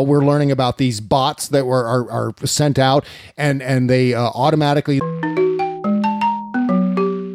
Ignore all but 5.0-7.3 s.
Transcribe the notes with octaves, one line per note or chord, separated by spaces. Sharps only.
E3
D#4
F#4
G5
G#3
A5
A#5
B3
F#3
G4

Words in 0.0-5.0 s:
we're learning about these bots that were are, are sent out, and and they uh, automatically